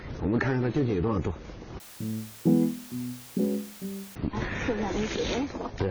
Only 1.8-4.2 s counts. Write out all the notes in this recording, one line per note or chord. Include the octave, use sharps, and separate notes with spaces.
A2
E3 G#3 B3
B2
G#3 C#4 F#4 B4
G3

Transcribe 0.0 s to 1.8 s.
我们看看它究竟有多少度。